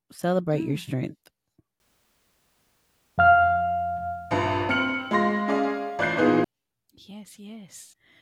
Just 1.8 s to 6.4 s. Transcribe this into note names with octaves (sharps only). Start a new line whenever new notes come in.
F2 F5 F6
A#1 G2
C4 F6 C#7 F#7
G#3 F5 C6 A#6
C#4 G#4 D5 F5
A1 D5 F#6 G6 C7
A#2 E3 B3 D#4 F4 G#4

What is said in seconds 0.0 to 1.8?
Celebrate your Mm. strength.